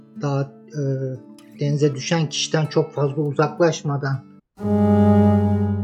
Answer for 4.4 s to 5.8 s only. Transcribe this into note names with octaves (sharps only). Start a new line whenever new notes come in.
G2 G#3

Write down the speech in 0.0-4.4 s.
daha e, denize düşen kişiden çok fazla uzaklaşmadan